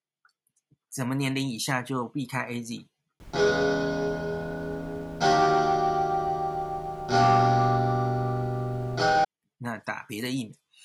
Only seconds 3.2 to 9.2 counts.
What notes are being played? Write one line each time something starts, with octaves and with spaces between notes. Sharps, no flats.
E2 C#3 E3 G#3
D#3 F#3 A#3 D4 G4
B2 G3 A#3 D4
E3 G#3 C4 D#4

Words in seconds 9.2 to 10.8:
那打别的疫苗，